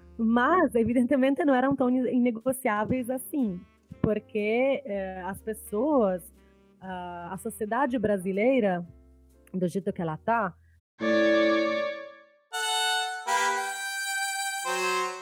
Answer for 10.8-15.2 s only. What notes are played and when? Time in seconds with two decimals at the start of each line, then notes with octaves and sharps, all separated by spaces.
11.01 A2 C#5 D5
12.54 A4 F#5
13.27 A#3 G4 B4
13.57 G5
14.66 F#3 C5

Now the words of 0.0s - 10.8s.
Mas, evidentemente, não eram tão inegociáveis assim, porque eh, as pessoas, a, a sociedade brasileira, do jeito que ela está,